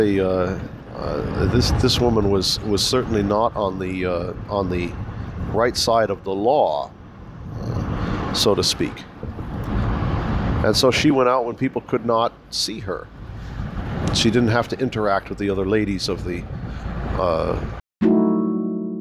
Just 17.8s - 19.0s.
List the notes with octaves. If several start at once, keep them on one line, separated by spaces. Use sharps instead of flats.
F#3 G3 A3 D#4 E4 F#4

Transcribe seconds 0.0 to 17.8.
a uh, Uh, this this woman was was certainly not on the uh, on the right side of the law, so to speak. And so she went out when people could not see her. She didn't have to interact with the other ladies of the uh,